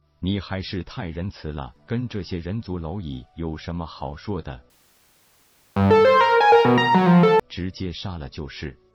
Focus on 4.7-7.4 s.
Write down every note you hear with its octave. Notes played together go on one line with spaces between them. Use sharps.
G2
A4
C5
A#4
G#5
A#4
B2
A#5
F#3
F3
A4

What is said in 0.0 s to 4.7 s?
你还是太仁慈了，跟这些人族蝼蚁有什么好说的？